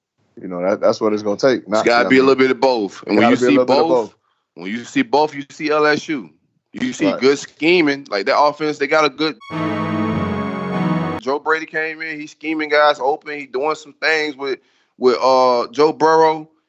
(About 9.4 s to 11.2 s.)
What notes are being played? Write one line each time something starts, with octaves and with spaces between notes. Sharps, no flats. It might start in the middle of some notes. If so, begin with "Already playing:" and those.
Already playing: C#6
G#2 E3 A3 D#4
F#2 C#3 G#3
F#2 E3 B3 D#4 C#6